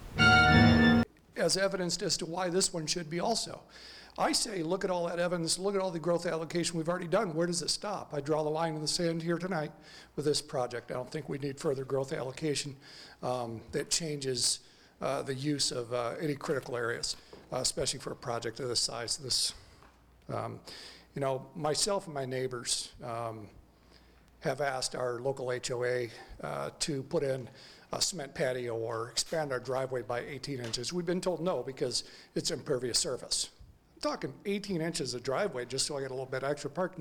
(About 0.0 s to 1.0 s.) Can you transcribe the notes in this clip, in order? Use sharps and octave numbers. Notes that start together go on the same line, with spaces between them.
D#2 A2 D#3 F#5 F6
E2 G#2 D#3 A#3 A6